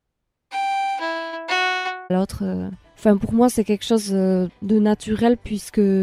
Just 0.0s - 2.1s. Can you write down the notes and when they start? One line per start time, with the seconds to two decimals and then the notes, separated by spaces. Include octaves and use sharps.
0.52 G5
1.00 E4
1.48 F#4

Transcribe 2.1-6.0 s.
l'autre. Enfin, pour moi, c'est quelque chose de naturel puisque